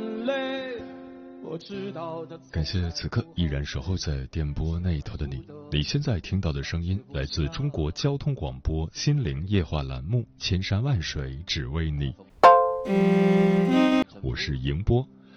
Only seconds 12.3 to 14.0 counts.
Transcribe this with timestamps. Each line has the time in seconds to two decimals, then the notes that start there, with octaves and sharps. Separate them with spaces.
12.43 A4 C5 F5
12.86 F3 G3
13.70 C4 D#4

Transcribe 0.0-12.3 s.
泪。感谢此刻依然守候在电波那一头的你。你现在听到的声音来自中国交通广播心灵夜话栏目《千山万水只为你》，